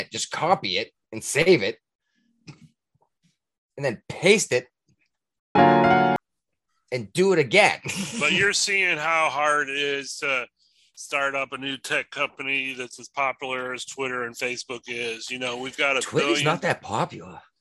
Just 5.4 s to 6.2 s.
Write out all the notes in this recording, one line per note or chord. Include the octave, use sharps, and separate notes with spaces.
D3 F#3 A#3 F4 G#5
F5
F#5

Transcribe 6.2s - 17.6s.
and do it again. but you're seeing how hard it is to start up a new tech company that's as popular as Twitter and Facebook is. You know, we've got a Twitter's billion. not that popular.